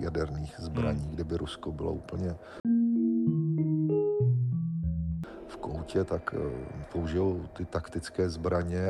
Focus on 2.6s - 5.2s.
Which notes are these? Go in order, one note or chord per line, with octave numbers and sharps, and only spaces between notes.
A#3
E4
D#3
D#4
G#4
B2
E3
D#2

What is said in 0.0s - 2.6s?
jaderných zbraní, hmm. kdyby Rusko bylo úplně